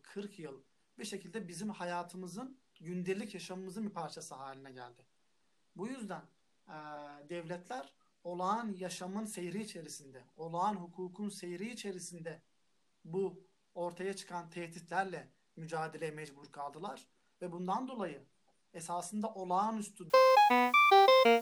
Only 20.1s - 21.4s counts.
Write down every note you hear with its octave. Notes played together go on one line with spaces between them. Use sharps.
C5
G#5
B3
D6
G4
C5
A#3